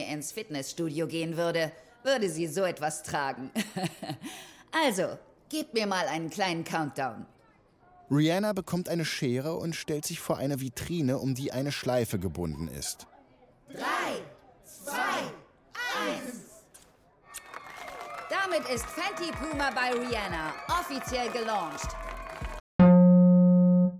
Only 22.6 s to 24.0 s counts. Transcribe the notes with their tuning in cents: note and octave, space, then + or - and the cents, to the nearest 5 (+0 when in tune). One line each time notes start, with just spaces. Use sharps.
F3 +45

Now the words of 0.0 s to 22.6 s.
ins Fitnessstudio gehen würde, würde sie so etwas tragen. also, gebt mir mal einen kleinen Countdown. Rihanna bekommt eine Schere und stellt sich vor eine Vitrine, um die eine Schleife gebunden ist. Drei, zwei, eins. Damit ist Fenty Puma bei Rihanna offiziell gelauncht.